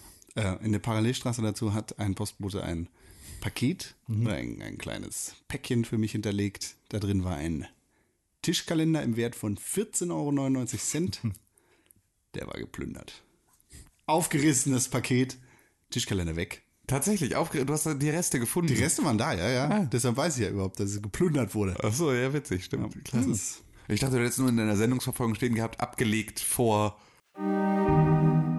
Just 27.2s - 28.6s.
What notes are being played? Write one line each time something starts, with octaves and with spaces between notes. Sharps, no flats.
G3 D#4 G4
D#3 E3 B3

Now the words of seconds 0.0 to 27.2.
Äh, in der Parallelstraße dazu hat ein Postbote ein Paket oder ein, ein kleines Päckchen für mich hinterlegt. Da drin war ein Tischkalender im Wert von 14,99 Euro. der war geplündert. Aufgerissenes Paket, Tischkalender weg. Tatsächlich, aufge du hast die Reste gefunden. Die Reste waren da, ja, ja. Ah. Deshalb weiß ich ja überhaupt, dass es geplündert wurde. Ach so, ja, witzig, stimmt. Ja, Klasse. Ich dachte, du hättest nur in deiner Sendungsverfolgung stehen gehabt, abgelegt vor